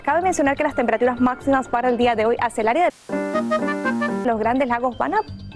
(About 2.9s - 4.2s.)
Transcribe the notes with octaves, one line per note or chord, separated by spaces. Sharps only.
G3 D4
A#2 D#5
D#5
G3 D4
D5
A#2 C5
D5
G3